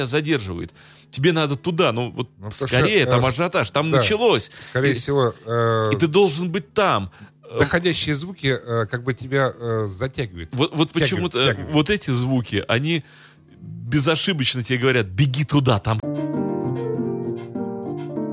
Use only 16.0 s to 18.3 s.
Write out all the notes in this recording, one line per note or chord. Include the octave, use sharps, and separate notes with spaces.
D3 D4
D#4
G3 A#3 D#4
F4
C3 F4
A#4
A4
F3 A#3 A4
G4
A#2
G3 A#3
D3 F4
D4
A3 D#4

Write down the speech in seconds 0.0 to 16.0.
задерживает. Тебе надо туда, ну вот Ну, скорее, что, там э, ажиотаж, там да. началось. скорее и, всего, э, и ты должен быть там. доходящие звуки э, как бы тебя э, затягивают. Вот, вот почему-то э, вот эти звуки, они безошибочно тебе говорят, беги туда, там